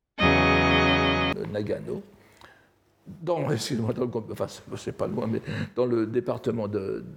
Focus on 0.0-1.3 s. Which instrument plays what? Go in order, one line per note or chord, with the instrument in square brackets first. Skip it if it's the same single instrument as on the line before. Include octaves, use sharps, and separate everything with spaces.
[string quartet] E2 C#3 F#3 D#5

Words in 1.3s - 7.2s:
le Nagano, dans, enfin, c'est pas loin, mais dans le département de,